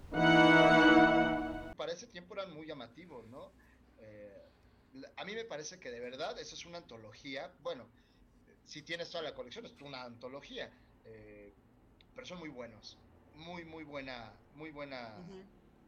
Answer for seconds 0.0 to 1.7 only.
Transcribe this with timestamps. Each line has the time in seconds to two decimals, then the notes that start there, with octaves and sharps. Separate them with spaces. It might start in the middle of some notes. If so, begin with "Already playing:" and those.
0.15 E3 A#3 D#4 E4 F#5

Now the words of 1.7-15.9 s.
para ese tiempo eran muy llamativos, ¿no? Eh, a mí me parece que de verdad eso es una antología, bueno, si tienes toda la colección es una antología, eh, pero son muy buenos, muy, muy buena, muy buena